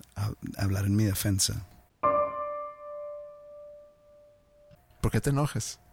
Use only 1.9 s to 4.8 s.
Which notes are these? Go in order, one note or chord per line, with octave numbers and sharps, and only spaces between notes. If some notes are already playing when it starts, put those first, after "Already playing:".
D5 C6 D6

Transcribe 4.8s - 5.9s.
¿Por qué te enojes?